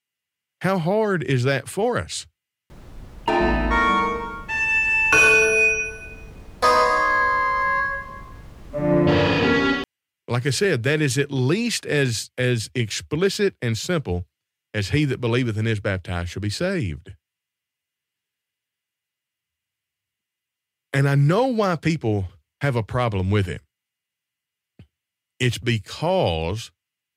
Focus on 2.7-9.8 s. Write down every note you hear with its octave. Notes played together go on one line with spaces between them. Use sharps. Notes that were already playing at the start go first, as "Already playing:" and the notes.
A3 C#4 D#4 F4 G5 A#5
A1 D2 G3 B3 E4
A#4 C#6 A#6
A5
A3 F#6 D#7
B3 D#4 C#5 C6
F2 D3 F3 D5
B3 C#4 A#4
B3 C#4 G4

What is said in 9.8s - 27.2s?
Like I said, that is at least as as explicit and simple as he that believeth and is baptized shall be saved. And I know why people have a problem with it. It's because